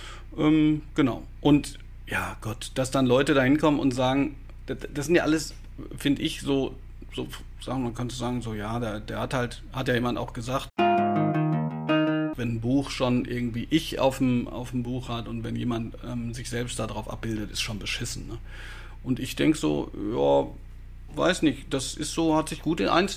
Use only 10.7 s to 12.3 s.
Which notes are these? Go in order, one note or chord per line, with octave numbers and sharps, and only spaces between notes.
G#2 F4
G#2
D#3
D#3
D#2
D#2
D#3 D#4
D#3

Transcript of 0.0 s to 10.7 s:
Ähm, genau. Und ja, Gott, dass dann Leute da hinkommen und sagen, das, das sind ja alles, finde ich, so, so sagen, man könnte sagen, so, ja, der, der hat halt, hat ja jemand auch gesagt,